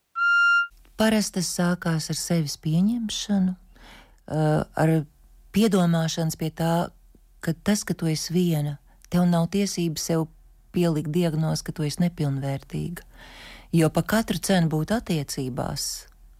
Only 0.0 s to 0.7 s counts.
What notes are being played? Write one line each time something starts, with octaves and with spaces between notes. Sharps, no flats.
F6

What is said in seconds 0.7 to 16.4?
parasti tas sākās ar sevis pieņemšanu, uh, ar piedomāšanas pie tā, ka tas, ka tu esi viena, tev nav tiesības sev pielikt diagnozi, ka tu esi nepilnvērtīga. Jo pa katru cenu būt attiecībās,